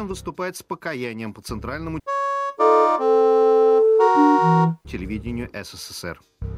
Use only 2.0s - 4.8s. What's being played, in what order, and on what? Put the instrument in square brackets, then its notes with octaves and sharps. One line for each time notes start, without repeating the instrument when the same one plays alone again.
[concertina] C#5
[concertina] D#4 F4 D5 [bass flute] A4
[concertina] C4 [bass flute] A4
[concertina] F#4 A#4
[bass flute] D4
E3